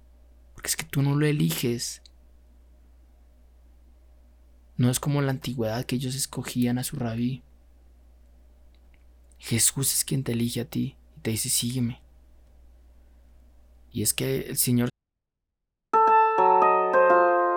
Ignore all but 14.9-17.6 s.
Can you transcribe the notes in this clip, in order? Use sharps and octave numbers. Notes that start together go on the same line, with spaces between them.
A4
A5
F#3
D#5
C5
F4